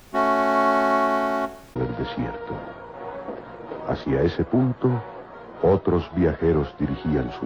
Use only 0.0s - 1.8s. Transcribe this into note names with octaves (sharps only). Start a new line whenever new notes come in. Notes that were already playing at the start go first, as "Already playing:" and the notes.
A3 C#4 F#4